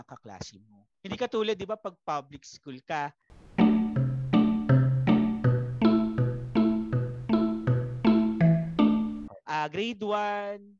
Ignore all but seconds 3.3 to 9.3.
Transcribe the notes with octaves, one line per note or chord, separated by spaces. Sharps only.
F#3 A3 D4
C3
F#3 A3 D4
C3
F#3 A3 D4
B2
A3 E4
B2
A3 E4
B2
A3 E4
B2
A3 E4
E3
A3 D4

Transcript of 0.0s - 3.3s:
kaklase mo. Hindi katulad, di ba, pag public school ka,